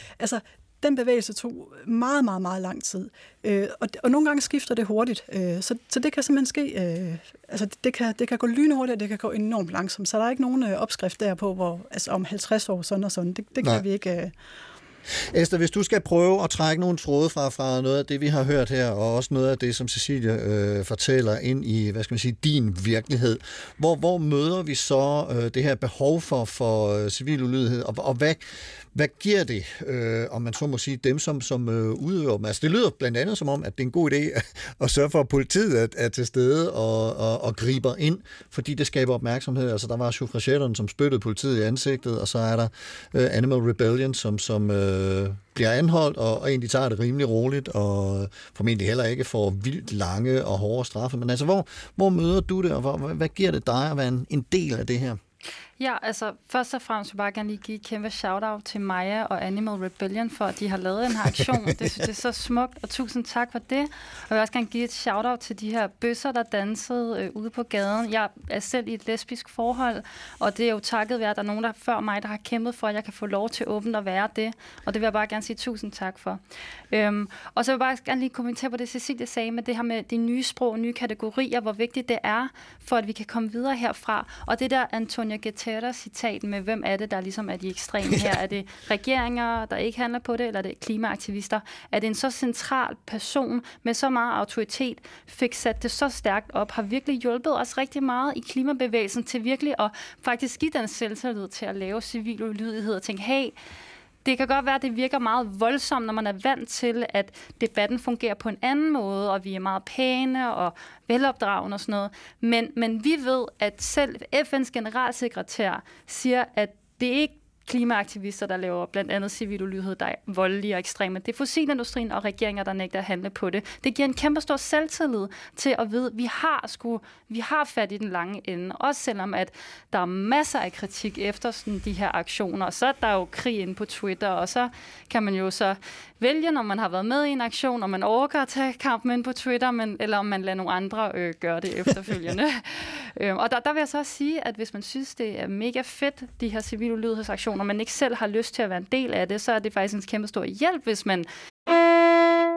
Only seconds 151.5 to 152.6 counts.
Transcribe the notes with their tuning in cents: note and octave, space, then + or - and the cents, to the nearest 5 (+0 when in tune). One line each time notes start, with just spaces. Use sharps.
E4 +35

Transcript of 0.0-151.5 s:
altså, den bevægelse tog meget, meget, meget lang tid. Øh, og, og nogle gange skifter det hurtigt. Øh, så, så det kan simpelthen ske, øh, altså det kan, det kan gå lynhurtigt, og det kan gå enormt langsomt. Så der er ikke nogen øh, opskrift der på, hvor, altså om 50 år sådan og sådan. Det, det Nej. kan vi ikke... Øh, Esther, hvis du skal prøve at trække nogle tråde fra, fra noget af det, vi har hørt her, og også noget af det, som Cecilia øh, fortæller ind i, hvad skal man sige, din virkelighed, hvor, hvor møder vi så øh, det her behov for, for øh, civil ulydighed, og, og hvad, hvad giver det, øh, om man så må sige, dem, som, som øh, udøver dem? Altså, det lyder blandt andet som om, at det er en god idé at sørge for, at politiet er, er til stede og, og, og griber ind, fordi det skaber opmærksomhed. Altså, der var suffragetterne, som spyttede politiet i ansigtet, og så er der øh, Animal Rebellion, som, som øh, Øh, bliver anholdt, og, og egentlig tager det rimelig roligt, og formentlig heller ikke får vildt lange og hårde straffe. Men altså, hvor, hvor møder du det, og hvor, hvad giver det dig at være en, en del af det her? Ja, altså først og fremmest vil jeg bare gerne lige give et kæmpe shout-out til Maja og Animal Rebellion for, at de har lavet den her aktion. det, synes, det er så smukt, og tusind tak for det. Og jeg vil også gerne give et shout-out til de her bøsser, der dansede øh, ude på gaden. Jeg er selv i et lesbisk forhold, og det er jo takket være, at der er nogen der før mig, der har kæmpet for, at jeg kan få lov til åbent at være det. Og det vil jeg bare gerne sige tusind tak for. Øhm, og så vil jeg bare gerne lige kommentere på det, Cecilie sagde med det her med de nye sprog, nye kategorier, hvor vigtigt det er, for at vi kan komme videre herfra. Og det der Antonia Antonio Guterres-citat med, hvem er det, der ligesom er de ekstreme her? Er det regeringer, der ikke handler på det, eller er det klimaaktivister? Er det en så central person med så meget autoritet, fik sat det så stærkt op, har virkelig hjulpet os rigtig meget i klimabevægelsen til virkelig at faktisk give den selvtillid til at lave civil ulydighed og tænke, hey, det kan godt være, at det virker meget voldsomt, når man er vant til, at debatten fungerer på en anden måde, og vi er meget pæne og velopdragende og sådan noget. Men, men vi ved, at selv FN's generalsekretær siger, at det ikke klimaaktivister, der laver blandt andet civil ulydighed, der er voldelige og ekstreme. Det er fossilindustrien og regeringer, der nægter at handle på det. Det giver en kæmpe stor selvtillid til at vide, at vi har, sku, vi har fat i den lange ende. Også selvom at der er masser af kritik efter sådan de her aktioner. Og så er der jo krig inde på Twitter, og så kan man jo så vælge, når man har været med i en aktion, om man overgår at tage kampen ind på Twitter, men, eller om man lader nogle andre øh, gøre det efterfølgende. øhm, og der, der vil jeg så også sige, at hvis man synes, det er mega fedt, de her civil ulydighedsaktioner, og man ikke selv har lyst til at være en del af det, så er det faktisk en kæmpe stor hjælp, hvis man